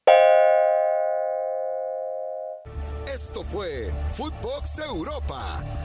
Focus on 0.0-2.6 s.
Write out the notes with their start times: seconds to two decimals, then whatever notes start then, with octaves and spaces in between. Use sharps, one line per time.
0.07 C5 D#5 F5 G5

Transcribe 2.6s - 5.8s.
Esto fue Footbox Europa